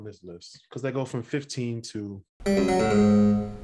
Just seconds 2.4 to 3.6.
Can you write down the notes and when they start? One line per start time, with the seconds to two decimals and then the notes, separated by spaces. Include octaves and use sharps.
2.46 G3
2.57 F#2
2.68 F#3
2.80 A2
2.91 G#2